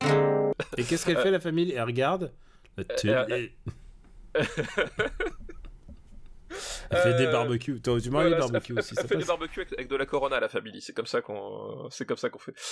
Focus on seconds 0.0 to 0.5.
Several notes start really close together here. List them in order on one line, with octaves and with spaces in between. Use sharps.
C4 D3 A#3 G#3 G4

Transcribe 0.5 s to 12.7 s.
Et qu'est-ce qu'elle fait, la famille? Elle regarde la télé. Elle fait des Euh, barbecues. Toi, tu manges des barbecues aussi. elle ça fait des barbecues avec, de la Corona à la famille. C'est comme ça qu'on, c'est comme ça qu'on fait.